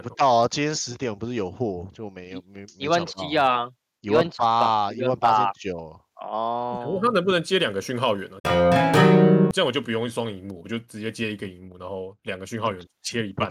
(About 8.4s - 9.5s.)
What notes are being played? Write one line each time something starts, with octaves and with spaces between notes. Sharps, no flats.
F2 F3
E3 C#4
D#3 F#3 G3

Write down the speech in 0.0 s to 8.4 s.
买不到啊，今天十点不是有货就没有，没一万七啊，一万八，一万八千九。哦，它能不能接两个讯号源呢？